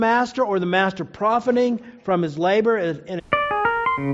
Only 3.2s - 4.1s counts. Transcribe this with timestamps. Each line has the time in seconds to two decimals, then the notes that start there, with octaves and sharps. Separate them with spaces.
3.33 D5
3.51 G#4
3.65 A#4
3.86 C6
3.98 C#3